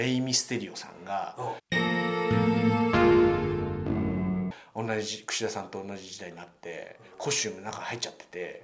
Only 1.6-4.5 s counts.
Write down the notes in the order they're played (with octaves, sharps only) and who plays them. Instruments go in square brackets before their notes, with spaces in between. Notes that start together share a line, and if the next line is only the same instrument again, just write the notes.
[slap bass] F3 [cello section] A#3 A4 [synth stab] A#6
[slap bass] A2 F3 B3
[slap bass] G1 F2 [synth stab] G#3 F4
[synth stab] A1 [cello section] F#2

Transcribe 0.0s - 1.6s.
レイ・ミステリオさんが